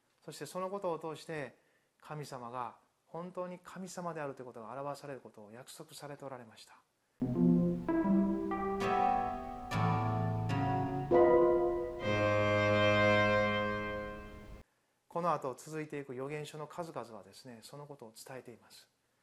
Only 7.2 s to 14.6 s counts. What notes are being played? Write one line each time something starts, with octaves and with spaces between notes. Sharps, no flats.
B2
F3
E4
G3
G4
B3 G4 C#5 D#5 E5
E2 A2 E4 D5
C#3 F#3
F4 B4 D#5 B5
G#2 C5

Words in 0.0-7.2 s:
そしてそのことを通して神様が本当に神様であるということが表されることを約束されておられました。